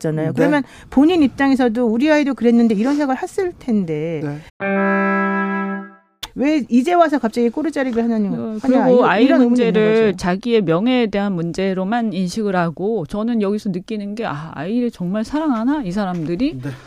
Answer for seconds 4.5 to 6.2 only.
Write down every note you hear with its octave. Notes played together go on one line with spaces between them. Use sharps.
G3
E4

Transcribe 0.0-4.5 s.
있었잖아요. 네. 그러면 본인 입장에서도 우리 아이도 그랬는데 이런 생각을 했을 텐데 네.